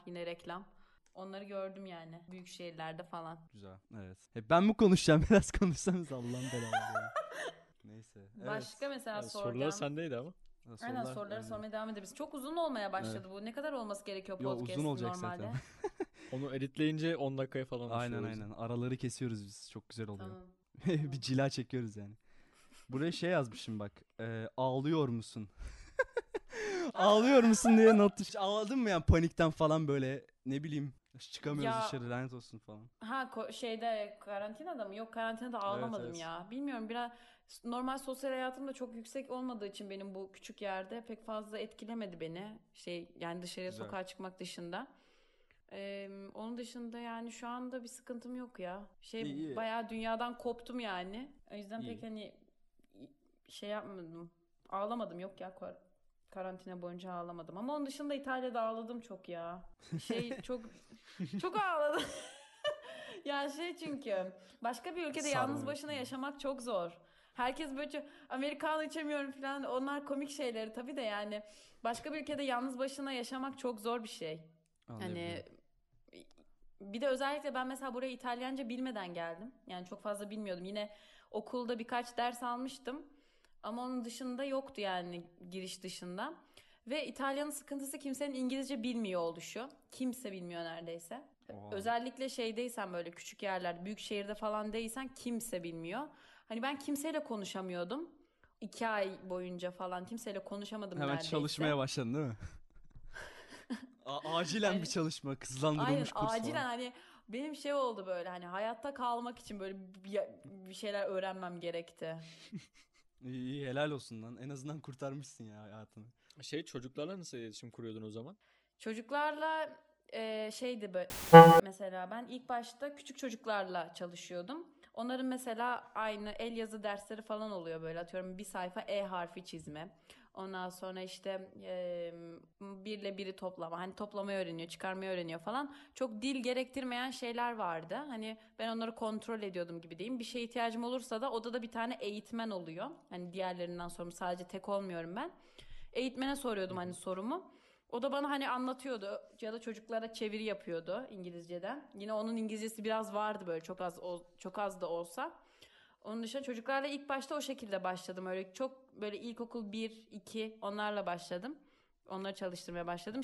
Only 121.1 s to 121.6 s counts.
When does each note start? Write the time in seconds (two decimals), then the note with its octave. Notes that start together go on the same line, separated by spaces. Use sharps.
121.33 E3